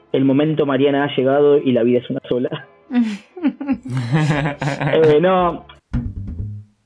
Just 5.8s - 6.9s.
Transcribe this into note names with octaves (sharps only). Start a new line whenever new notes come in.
B2
G2
G2
E2
G#2